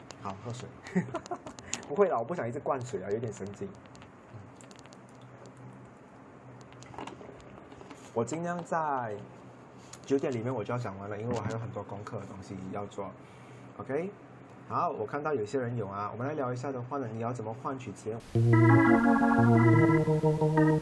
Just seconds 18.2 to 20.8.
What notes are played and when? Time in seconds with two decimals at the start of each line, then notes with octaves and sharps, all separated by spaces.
18.35 A#2
18.53 E4
18.69 C#4
18.86 A#3
19.04 C#4
19.21 A#3
19.38 A#2
19.55 E4
19.73 D#3
19.89 D#3
20.07 D#3
20.23 D#3
20.41 D#3
20.57 D#4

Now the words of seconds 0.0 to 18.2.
好，喝水。不会了，我不想一直灌水啊，有点神经。我尽量在九点里面我就要讲完了，因为我还有很多功课的东西要做。OK，好，我看到有些人有啊，我们来聊一下的话呢，你要怎么换取资源？